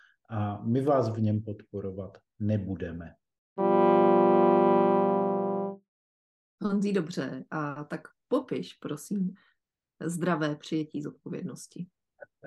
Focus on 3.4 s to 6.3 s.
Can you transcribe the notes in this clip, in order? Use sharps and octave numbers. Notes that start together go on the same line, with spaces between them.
B2 F3 G3 B3 F4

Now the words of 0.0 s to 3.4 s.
a my vás v něm podporovat nebudeme.